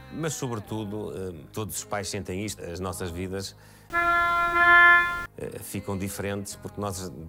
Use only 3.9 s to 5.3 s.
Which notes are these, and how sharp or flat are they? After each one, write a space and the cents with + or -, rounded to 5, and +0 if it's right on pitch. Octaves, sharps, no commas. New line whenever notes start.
F4 -25
F4 -10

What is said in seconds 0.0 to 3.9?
mas sobretudo eh, todos os pais sentem isto, as nossas vidas